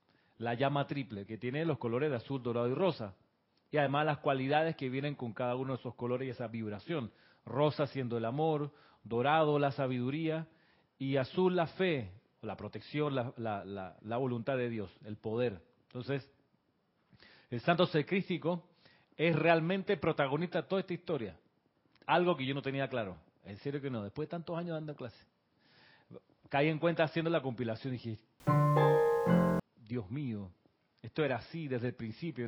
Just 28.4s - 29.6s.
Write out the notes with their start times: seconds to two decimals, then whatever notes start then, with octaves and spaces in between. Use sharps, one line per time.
28.47 D3 C6
28.76 A#4 C5 D#5 G#5 A5
29.26 F1 C5 F#6